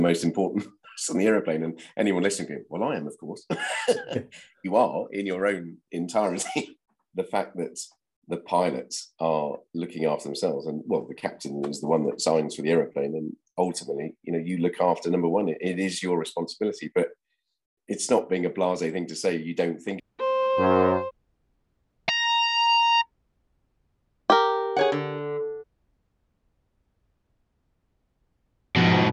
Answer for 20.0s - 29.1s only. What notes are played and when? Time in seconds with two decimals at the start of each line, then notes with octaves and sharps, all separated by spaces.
20.20 C5
20.58 F#2
22.09 A#5
24.30 G4 A#4
24.76 G#4 C#5 F#5
24.92 D3
28.76 G#2 B2 F3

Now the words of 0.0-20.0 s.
most important on the aeroplane and anyone listening going, well, I am, of course. you are in your own entirety. the fact that the pilots are looking after themselves and well, the captain is the one that signs for the aeroplane and ultimately, you know, you look after number one. it, it is your responsibility, but it's not being a blase thing to say you don't think